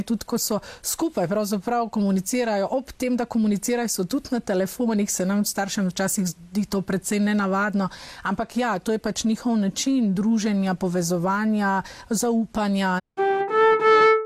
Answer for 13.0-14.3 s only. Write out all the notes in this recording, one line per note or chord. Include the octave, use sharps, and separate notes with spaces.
G4
A4
A4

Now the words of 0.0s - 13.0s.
Tudi ko so skupaj, pravzaprav komunicirajo, ob tem, da komunicirajo, so tudi na telefonih, se nam staršem včasih zdi to predvsej nenavadno. Ampak ja, to je pač njihov način druženja, povezovanja, zaupanja.